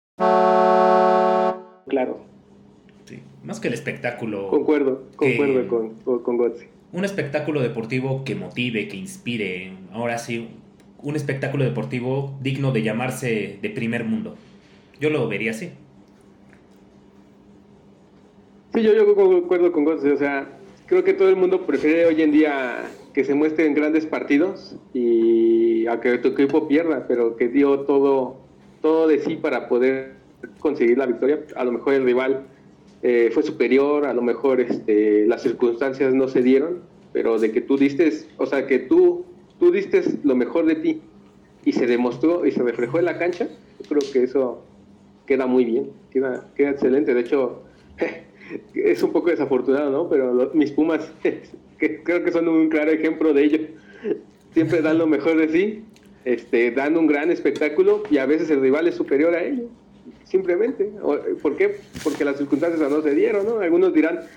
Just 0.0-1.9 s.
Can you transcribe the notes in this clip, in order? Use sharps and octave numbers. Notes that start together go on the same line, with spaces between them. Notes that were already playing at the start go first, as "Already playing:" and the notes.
F#3 A3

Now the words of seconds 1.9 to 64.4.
claro. Sí, más que el espectáculo. Concuerdo, concuerdo con, con Gotzi. Un espectáculo deportivo que motive, que inspire. Ahora sí, un espectáculo deportivo digno de llamarse de primer mundo. Yo lo vería así. Sí, yo, yo concuerdo con Gotzi. O sea, creo que todo el mundo prefiere hoy en día que se muestren grandes partidos y a que tu equipo pierda, pero que dio todo, todo de sí para poder conseguir la victoria. A lo mejor el rival eh, fue superior, a lo mejor este, las circunstancias no se dieron, pero de que tú diste, o sea, que tú, tú diste lo mejor de ti y se demostró y se reflejó en la cancha, yo creo que eso queda muy bien, queda, queda excelente. De hecho, es un poco desafortunado, ¿no? Pero mis Pumas que creo que son un claro ejemplo de ello. Siempre dan lo mejor de sí, este, dan un gran espectáculo y a veces el rival es superior a ellos simplemente. ¿Por qué? Porque las circunstancias no se dieron, ¿no? Algunos dirán,